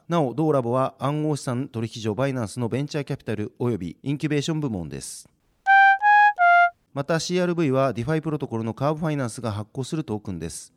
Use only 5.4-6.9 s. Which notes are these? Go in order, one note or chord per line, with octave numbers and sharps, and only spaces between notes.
G5
G#5
F5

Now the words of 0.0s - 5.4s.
なお、同ラボは暗号資産取引所バイナンスのベンチャーキャピタル及びインキュベーション部門です。